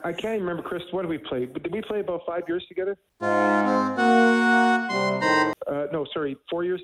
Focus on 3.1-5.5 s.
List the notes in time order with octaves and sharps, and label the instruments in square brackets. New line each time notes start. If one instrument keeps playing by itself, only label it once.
[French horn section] G#2 [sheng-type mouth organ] F4
[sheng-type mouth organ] C4
[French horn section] A#3 [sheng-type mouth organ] F#4 F#5
[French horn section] C3 G3 [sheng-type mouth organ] C6
[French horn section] A2 D#3 [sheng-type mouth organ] C5 A#5 B5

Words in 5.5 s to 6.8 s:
Uh, no, sorry, four years